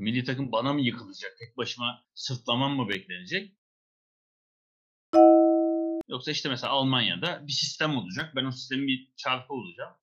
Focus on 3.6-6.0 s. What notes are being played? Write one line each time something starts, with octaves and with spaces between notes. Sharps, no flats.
E4 D#5 F#5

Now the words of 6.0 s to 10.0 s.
Yoksa işte mesela Almanya'da bir sistem olacak. Ben o sistemin bir çarpı olacağım.